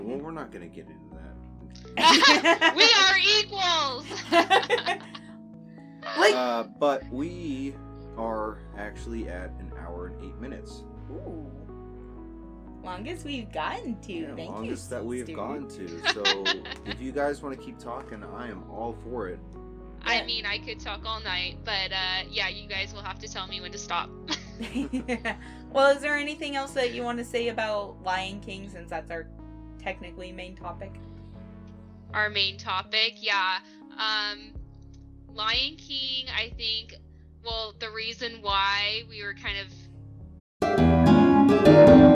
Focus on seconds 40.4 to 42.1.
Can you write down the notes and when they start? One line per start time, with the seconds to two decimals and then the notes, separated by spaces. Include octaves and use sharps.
40.62 G4 E5 F5
40.78 E2
41.06 G#3 C#4 F4
41.49 G4 G#4 E5
41.65 D#3 A#3 D#4 F4 D5
41.87 E2 F3 C4 A4 D5 G5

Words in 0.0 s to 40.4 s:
well we're not gonna get into that. we are equals. Like- uh, but we are actually at an hour and eight minutes. Ooh. Longest we've gotten to. Yeah, Thank you. longest that we've Stu. gone to. So if you guys want to keep talking, I am all for it. I mean, I could talk all night, but uh, yeah, you guys will have to tell me when to stop. well, is there anything else that you want to say about Lion King since that's our technically main topic? Our main topic, yeah. Um, Lion King, I think. Well, the reason why we were kind of